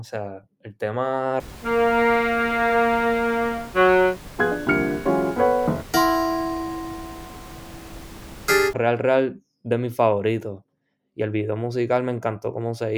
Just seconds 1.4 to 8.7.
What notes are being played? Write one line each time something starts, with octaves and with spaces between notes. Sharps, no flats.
A#3
F#3
F3 B3 F4 G#4 F#6 G#6
D4
C2 D3 F3 A#3 F6 C#7
E3 F#3 G#3 C#4 F4 C#5
B3 A4 B4 C#5 F#5
F#1
E4 A#4 F#5 C6
D4 G4 G#4 F6 A6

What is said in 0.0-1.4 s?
sea, el tema